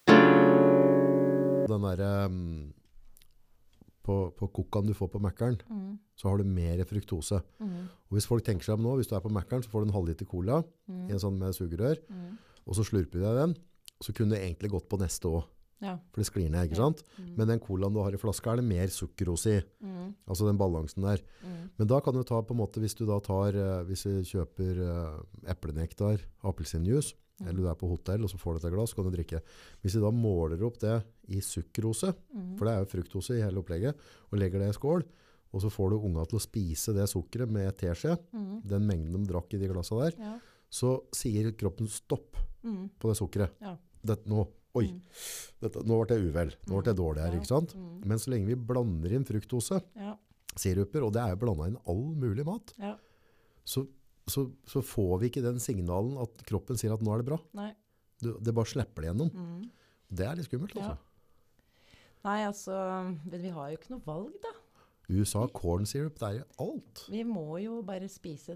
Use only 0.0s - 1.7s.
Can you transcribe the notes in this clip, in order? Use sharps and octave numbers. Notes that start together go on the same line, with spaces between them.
C#3 F#3 A3 D4 F4